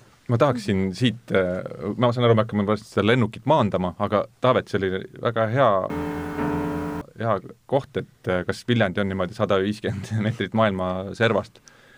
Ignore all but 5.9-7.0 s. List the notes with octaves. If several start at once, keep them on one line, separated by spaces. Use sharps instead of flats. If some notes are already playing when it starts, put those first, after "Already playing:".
Already playing: F1 E2 D3
F1 E2 D3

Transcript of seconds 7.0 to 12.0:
hea koht, et äh, kas Viljandi on niimoodi sada viiskümmend meetrit maailma servast.